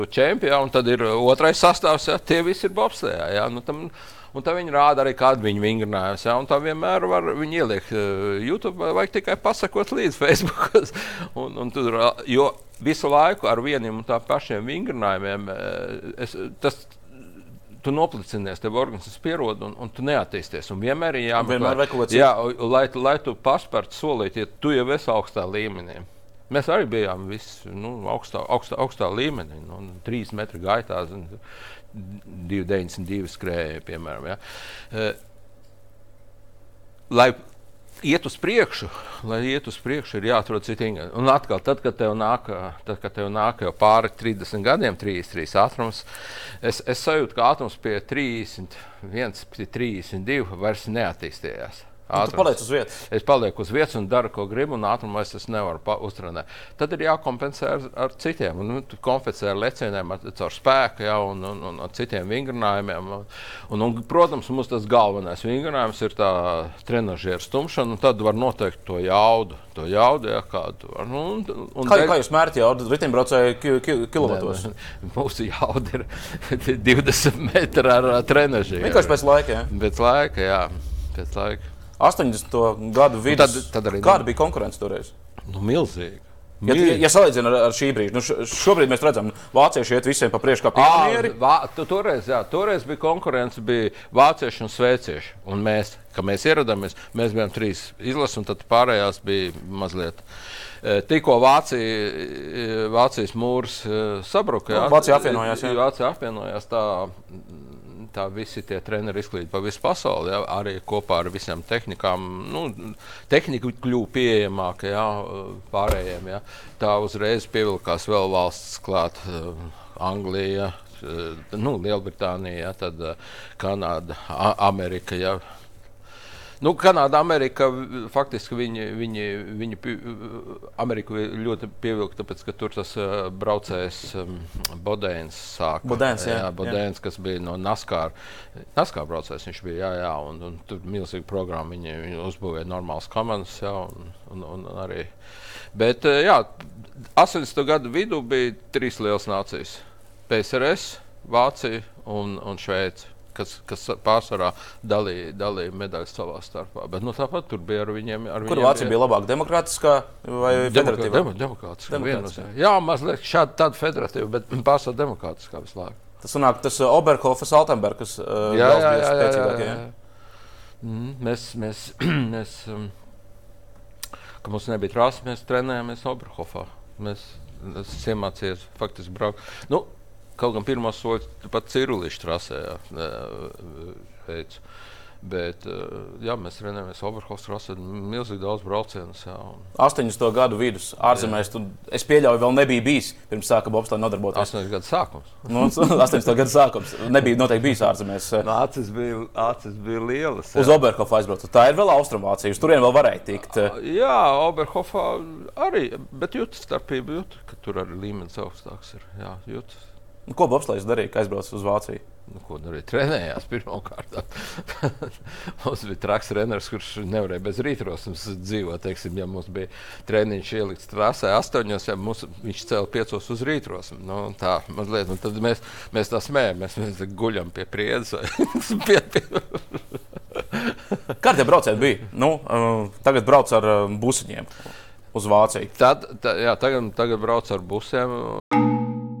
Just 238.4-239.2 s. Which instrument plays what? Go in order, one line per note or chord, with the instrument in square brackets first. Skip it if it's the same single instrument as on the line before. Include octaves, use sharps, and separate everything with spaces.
[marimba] B2 A3 A#3 [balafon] D4 G#5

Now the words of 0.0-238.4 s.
čempionu, un tad ir otrais sastāvs, ja tie visi ir bobsējā. Ja? Nu, tam, Un tad viņi rāda arī kādu viņu vingrinājumus. Ja? Tā vienmēr var viņi ielikt uh, YouTube, vajag tikai pasakot līdzi Facebook. un, un tur, jo visu laiku ar vieniem un tā pašiem vingrinājumiem es, tas tu noplicinies, tev organisms pierod un, un tu neattīsties. Un vienmēr ir jāmeklē, jā, lai, lai tu paspērtu solīt, ja tu jau esi augstā līmenī. Mēs arī bijām visi nu, augstā, augstā, augstā līmenī, nu, trīs metru gaitā, 2,92 skrēja, piemēram. Ja. Uh, lai iet uz priekšu, lai iet uz priekšu, ir jāatrod citi ingredienti. Un atkal, tad, kad tev nāk, tad, kad tev nāk jau pāri 30 gadiem, 33 ātrums, es, es sajūtu, ka ātrums pie 31, pie 32 vairs neattīstījās. Tu paliec uz vietas. Es palieku uz vietas un daru, ko gribu, un ātrumā es, es nevaru uztrenēt. Tad ir jākompensē ar, ar citiem. Un, nu, kompensē ar lecieniem, ar, ar spēku, ja, un, un, un ar citiem vingrinājumiem. Un, un, un, protams, mums tas galvenais vingrinājums ir tā trenižera stumšana, un tad var noteikt to jaudu. To jaudu, ja, kādu. Nu, un, un kā, kā jūs mērķi jaudu? Riteņbraucēji ki, ki, kilovatos? Mūsu jauda ir 20 metri ar trenižeru. Vienkārši pēc laika, ja? Pēc laika, jā. Pēc laika. 80. gadu vidū. Tad, tad arī kāda bija konkurence toreiz? Nu, milzīga. Ja, ja, ja salīdzinām ar, ar šī brīža, nu šobrīd mēs redzam, ka vācieši iet visiem pa priekšu kā pionieri. Toreiz, jā, toreiz bija konkurence, bija vācieši un svēcieši. Un mēs, kad mēs ieradāmies, mēs bijām trīs izlases, un tad pārējās bija mazliet. Tikko Vācija, Vācijas mūrs sabruka. Jā, Vācija apvienojās. Jā. Vācija apvienojās tā tā visi tie treneri izklīd pa visu pasauli. Ja, arī kopā ar visām tehnikām. Nu, tehnika kļuva pieejamāka ja, pārējiem. Ja. Tā uzreiz pievilkās vēl valsts klāt, Anglija. Nu, Lielbritānija, ja, tad Kanāda, Amerika. Ja, Nu, Kanāda, Amerika, faktiski viņi, viņi, viņi Ameriku ļoti pievilka, tāpēc, ka tur tas uh, braucējs um, Bodēns sāka. Bodēns, jā, jā, Bodēns, jā. kas bija no NASCAR. NASCAR braucējs viņš bija, jā, jā, un, un tur milzīga programma, viņi, viņi uzbūvēja normālas komandas, jā, un, un, un arī. Bet, uh, jā, 80. gadu vidū bija trīs lielas nācijas- PSRS, Vācija un, un Šveice kas, kas pārsvarā dalīja, dalīja medaļas savā starpā. Bet nu, tāpat tur bija ar viņiem. Ar Kur Vācija bija labāka? Demokrātiskā vai federatīvā? Dem, demokrātiskā. demokrātiskā. Jā, mazliet šāda tāda federatīva, bet pārsvarā demokrātiskā visu laiku. Tas sanāk, tas uh, Oberhofas, Altenbergs. Uh, jā, jā, jā, jā, jā, jā. Mm, mēs, mēs, mēs um, ka mums nebija trāsas, mēs trenējāmies Oberhofā. Mēs, es iemācījos faktiski braukt. Nu, Kaut gan pirmā soļa pat Cirulīša trasē veids. Bet jā, mēs trenējamies Oberhofs trasē, milzīgi daudz braucienu. 80. gadu vidus ārzemēs, tu, es pieļauju, vēl nebija bijis pirms sāka bobslēga nodarboties. 80. gadu sākums. Nu, 80. gadu sākums. Nebija noteikti bijis ārzemēs. Nu, acis bija, acis bija lielas. Jā. Uz Oberhofa aizbraucu. Tā ir vēl Austrumvācija. Uz turien vēl varēja tikt. Jā, Oberhofā arī, bet jūtas starpība, jūt, ka tur arī līmenis augstāks ir. Jā, jūtas. Nu, ko Bobslēgs darīja, kad aizbrauca uz Vāciju? Nu, ko darīja? Trenējās pirmkārt. mums bija traks treneris, kurš nevarēja bez rītrosmes dzīvot. Teiksim, ja mums bija treniņš ielikts trasē astoņos, ja mums, viņš cēlīja piecos uz rītrosmi. Nu, tā mazliet, un tad mēs, mēs tā smējamies, mēs, mēs guļam pie priedzes. pie, pie... Kādi braucieni bija? Nu, uh, tagad brauc ar uh, busiņiem uz Vāciju. Tad, tā, jā, tagad, tagad brauc ar busiem.